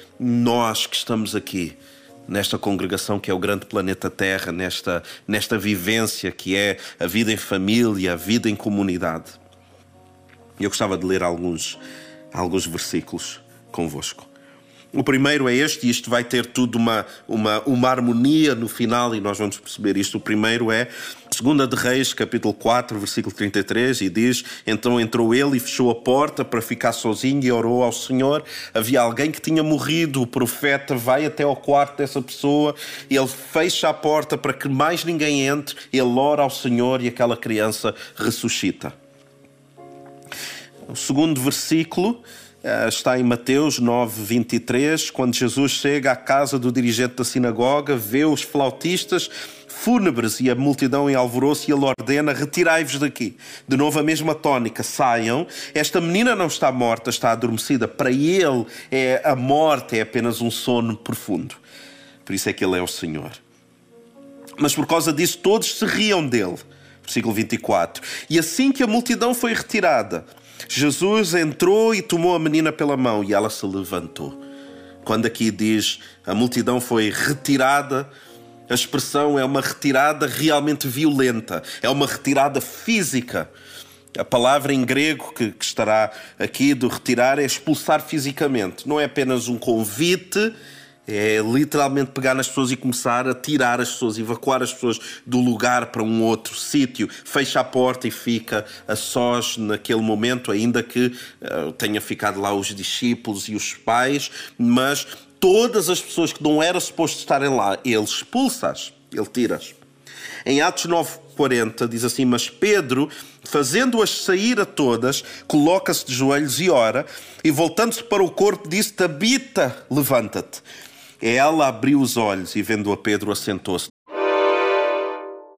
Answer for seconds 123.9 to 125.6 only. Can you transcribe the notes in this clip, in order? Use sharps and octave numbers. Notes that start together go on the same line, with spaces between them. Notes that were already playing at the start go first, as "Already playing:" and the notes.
D#4 F4 G4 A4 B4 D5